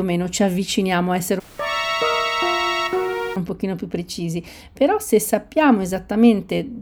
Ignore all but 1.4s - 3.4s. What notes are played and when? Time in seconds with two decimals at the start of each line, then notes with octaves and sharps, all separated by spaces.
1.59 D5 E5 A#5 C#6
2.02 A#4 D#5
2.42 F4
2.93 F#4 A#4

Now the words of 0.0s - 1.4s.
o meno ci avviciniamo a essere